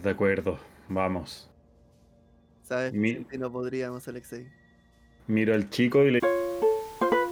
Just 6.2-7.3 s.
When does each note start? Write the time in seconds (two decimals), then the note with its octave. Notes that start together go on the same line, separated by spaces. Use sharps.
6.22 F4 C#5
6.62 A4
7.01 F4 C5
7.12 B4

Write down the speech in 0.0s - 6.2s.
de acuerdo, vamos. ¿Sabes? Mi- no podríamos, Alexei. Miro al chico y le